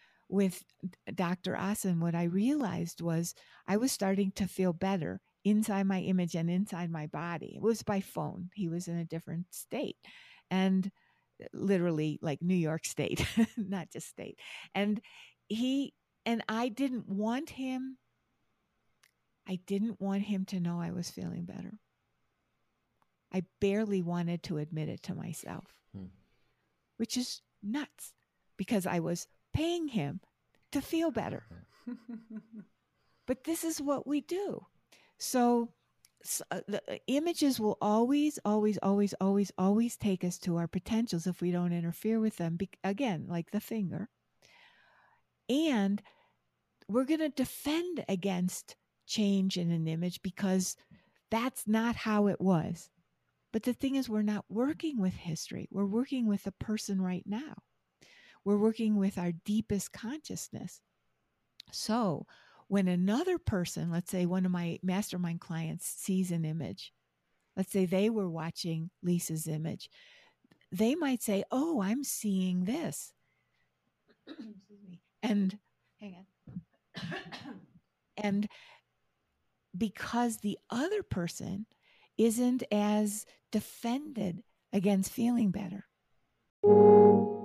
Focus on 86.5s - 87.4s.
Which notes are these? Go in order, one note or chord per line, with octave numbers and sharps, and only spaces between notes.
G#2 G3 A#3 G#4